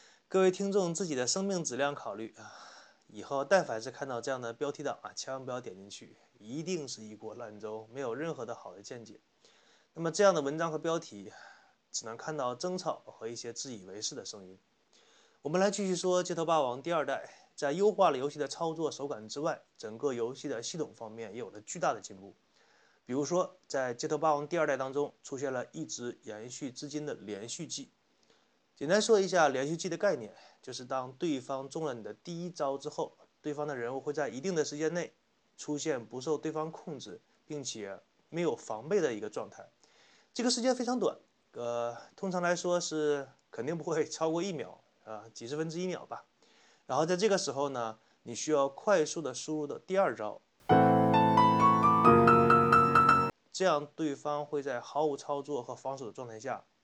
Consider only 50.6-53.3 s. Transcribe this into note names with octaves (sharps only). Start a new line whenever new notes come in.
A2 E3 A3 C4 F#5
A5
B5
C#6
D6
F#2 C#3 F3 A#3 D#6
E6
E6
E6
E6
E6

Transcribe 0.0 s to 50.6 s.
各位听众自己的生命质量考虑啊，以后但凡是看到这样的标题党啊，千万不要点进去，一定是一锅烂粥，没有任何的好的见解。那么这样的文章和标题。只能看到争吵和一些自以为是的声音。我们来继续说《街头霸王》第二代，在优化了游戏的操作手感之外，整个游戏的系统方面也有了巨大的进步。比如说，在《街头霸王》第二代当中，出现了一直延续至今的连续技。简单说一下连续技的概念，就是当对方中了你的第一招之后，对方的人物会在一定的时间内出现不受对方控制，并且没有防备的一个状态。这个时间非常短。呃，通常来说是肯定不会超过一秒 啊，几十分之一秒吧。然后在这个时候呢，你需要快速的输入的第二招，